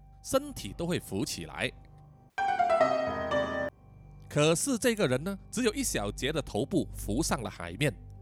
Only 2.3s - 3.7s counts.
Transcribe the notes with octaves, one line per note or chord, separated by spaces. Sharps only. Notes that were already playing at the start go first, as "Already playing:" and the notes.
G5
F#5
F5
E5
C3 D#5
E1
C3 D5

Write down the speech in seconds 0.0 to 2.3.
身体都会浮起来。